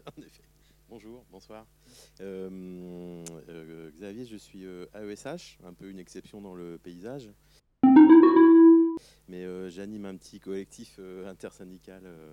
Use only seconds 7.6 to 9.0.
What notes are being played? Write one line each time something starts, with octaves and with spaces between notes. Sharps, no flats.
C4
D#4
E4
F#4
E4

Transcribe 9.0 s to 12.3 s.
mais euh, j'anime un petit collectif intersyndical